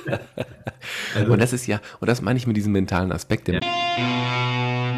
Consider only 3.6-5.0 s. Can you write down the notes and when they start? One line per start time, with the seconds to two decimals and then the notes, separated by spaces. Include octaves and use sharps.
3.62 F4
3.97 B2